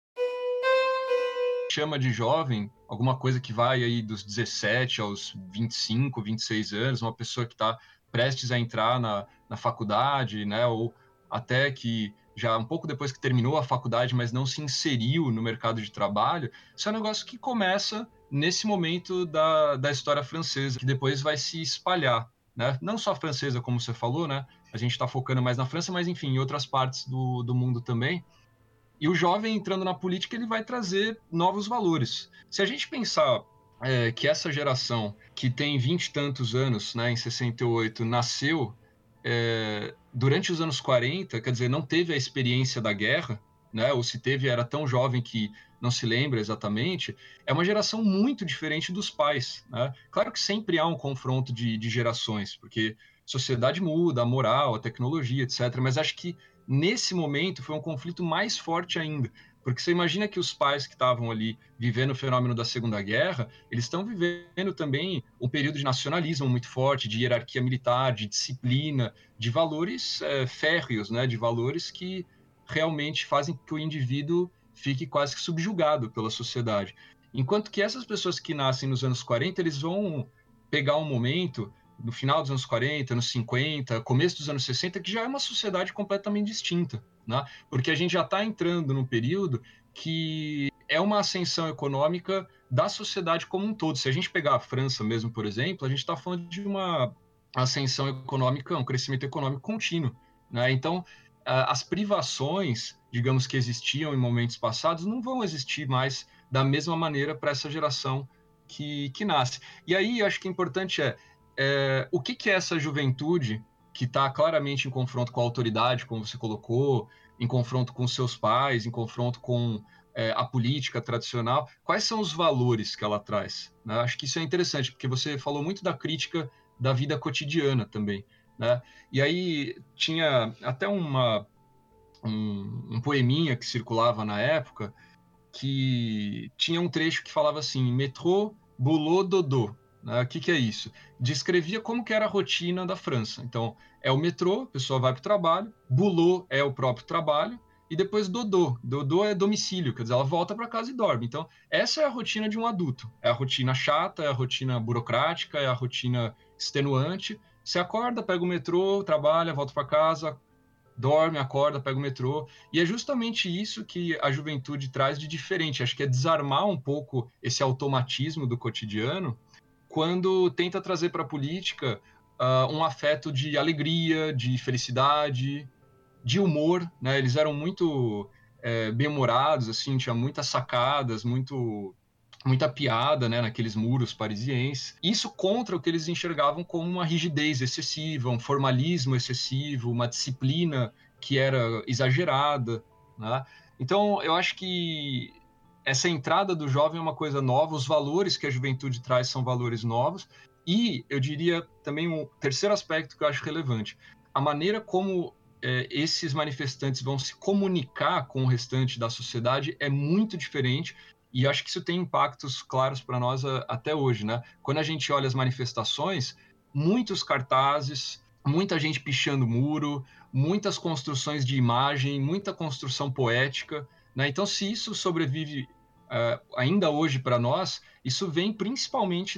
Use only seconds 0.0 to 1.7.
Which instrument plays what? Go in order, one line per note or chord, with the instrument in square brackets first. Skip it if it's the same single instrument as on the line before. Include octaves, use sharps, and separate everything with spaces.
[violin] B4
C5
B4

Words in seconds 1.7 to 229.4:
chama de jovem, alguma coisa que vai aí dos 17 aos 25, 26 anos, uma pessoa que está prestes a entrar na, na faculdade, né, ou até que já um pouco depois que terminou a faculdade, mas não se inseriu no mercado de trabalho, isso é um negócio que começa nesse momento da, da história francesa, que depois vai se espalhar. Né? Não só francesa, como você falou, né? a gente está focando mais na França, mas enfim, em outras partes do, do mundo também. E o jovem entrando na política, ele vai trazer novos valores. Se a gente pensar é, que essa geração, que tem vinte e tantos anos, né, em 68, nasceu é, durante os anos 40, quer dizer, não teve a experiência da guerra, né, ou se teve, era tão jovem que não se lembra exatamente, é uma geração muito diferente dos pais. Né? Claro que sempre há um confronto de, de gerações, porque a sociedade muda, a moral, a tecnologia, etc. Mas acho que nesse momento foi um conflito mais forte ainda, porque você imagina que os pais que estavam ali vivendo o fenômeno da Segunda Guerra, eles estão vivendo também um período de nacionalismo muito forte, de hierarquia militar, de disciplina, de valores é, férreos, né, de valores que realmente fazem que o indivíduo fique quase que subjugado pela sociedade. Enquanto que essas pessoas que nascem nos anos 40, eles vão pegar um momento no final dos anos 40, anos 50, começo dos anos 60, que já é uma sociedade completamente distinta, né? Porque a gente já está entrando num período que é uma ascensão econômica da sociedade como um todo. Se a gente pegar a França mesmo, por exemplo, a gente está falando de uma ascensão econômica, um crescimento econômico contínuo, né? Então, as privações, digamos que existiam em momentos passados, não vão existir mais da mesma maneira para essa geração que, que nasce. E aí, acho que é importante é é, o que, que é essa juventude que está claramente em confronto com a autoridade, como você colocou, em confronto com seus pais, em confronto com é, a política tradicional, quais são os valores que ela traz? Né? Acho que isso é interessante, porque você falou muito da crítica da vida cotidiana também. Né? E aí tinha até uma, um, um poeminha que circulava na época que tinha um trecho que falava assim: metrô, boulot, dodô. Né? O que, que, é isso? Descrevia como que era a rotina da França. Então, é o metrô, a pessoa vai para o trabalho, boulot é o próprio trabalho, e depois dodô. Dodô é domicílio, quer dizer, ela volta para casa e dorme. Então, essa é a rotina de um adulto. É a rotina chata, é a rotina burocrática, é a rotina extenuante. Você acorda, pega o metrô, trabalha, volta para casa, dorme, acorda, pega o metrô. E é justamente isso que a juventude traz de diferente. Acho que é desarmar um pouco esse automatismo do cotidiano quando tenta trazer para a política uh, um afeto de alegria, de felicidade, de humor, né? Eles eram muito é, bem-humorados, assim, tinha muitas sacadas, muito muita piada, né, naqueles muros parisienses. Isso contra o que eles enxergavam como uma rigidez excessiva, um formalismo excessivo, uma disciplina que era exagerada, né? Então, eu acho que essa entrada do jovem é uma coisa nova, os valores que a juventude traz são valores novos, e eu diria também um terceiro aspecto que eu acho relevante: a maneira como é, esses manifestantes vão se comunicar com o restante da sociedade é muito diferente. E acho que isso tem impactos claros para nós a, até hoje, né? Quando a gente olha as manifestações, muitos cartazes, muita gente pichando muro, muitas construções de imagem, muita construção poética. Né? Então, se isso sobrevive uh, ainda hoje para nós, isso vem principalmente